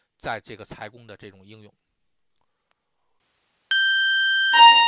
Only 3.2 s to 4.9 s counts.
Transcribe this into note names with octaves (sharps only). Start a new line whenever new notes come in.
G6
A#5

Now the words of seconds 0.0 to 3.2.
在这个财宫的这种应用，